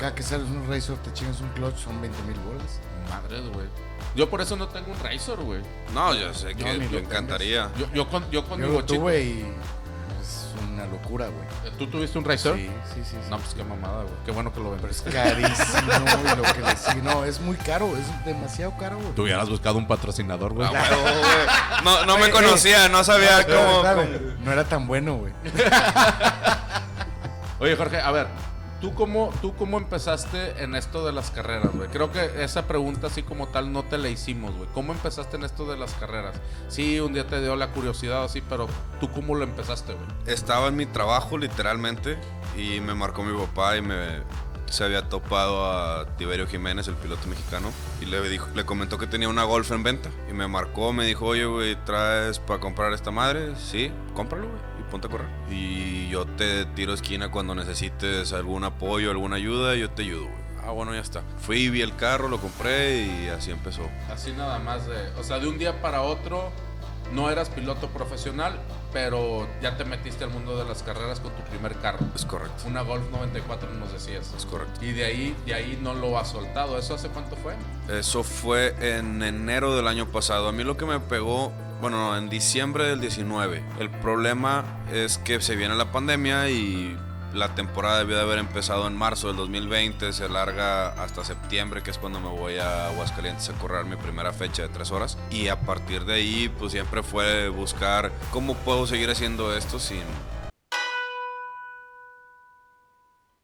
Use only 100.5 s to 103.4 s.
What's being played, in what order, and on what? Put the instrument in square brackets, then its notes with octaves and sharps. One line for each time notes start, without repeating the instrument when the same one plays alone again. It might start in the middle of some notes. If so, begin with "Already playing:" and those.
[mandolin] B4 B5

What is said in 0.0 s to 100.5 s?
Cada que sales un Razor te chingas un clutch, son 20 mil bolas. Madres, güey. Yo por eso no tengo un Razor, güey. No, yo sé Yo que me encantaría. Yo, yo con, yo con Yo mi lo bochito. tuve y es una locura, güey. ¿Tú tuviste un Razor? Sí, sí, sí. sí. No, pues qué mamada, güey. Qué bueno que lo Pero es vendiste. carísimo y lo que le sigue. No, es muy caro, es demasiado caro, güey. Tú hubieras buscado un patrocinador, güey. Ah, huevo, güey. No, no me conocía, no sabía Claro, cómo. claro, cómo- No era tan bueno, güey. Oye, Jorge, a ver, ¿tú cómo, ¿tú cómo empezaste en esto de las carreras, güey? Creo que esa pregunta así como tal no te la hicimos, güey. ¿Cómo empezaste en esto de las carreras? Sí, un día te dio la curiosidad así, pero ¿tú cómo lo empezaste, güey? Estaba en mi trabajo, literalmente, y me marcó mi papá y me se había topado a Tiberio Jiménez, el piloto mexicano, y le dijo, le comentó que tenía una Golf en venta. Y me marcó, me dijo, oye, güey, ¿traes para comprar esta madre? Sí, cómpralo, güey, ponte a correr. Y yo te tiro esquina cuando necesites algún apoyo, alguna ayuda, yo te ayudo, güey. ah, bueno, ya está. Fui, vi el carro, lo compré y así empezó. Así nada más de, o sea, de un día para otro no eras piloto profesional, pero ya te metiste al mundo de las carreras con tu primer carro. Es correcto. Una Golf 94 nos decías. Es correcto. Y de ahí, de ahí no lo has soltado. ¿Eso hace cuánto fue? Eso fue en enero del año pasado. A mí lo que me pegó, bueno, en diciembre del 19. El problema es que se viene la pandemia y la temporada debió de haber empezado en marzo del 2020, se alarga hasta septiembre, que es cuando me voy a Aguascalientes a correr mi primera fecha de tres horas. Y a partir de ahí, pues siempre fue buscar cómo puedo seguir haciendo esto sin,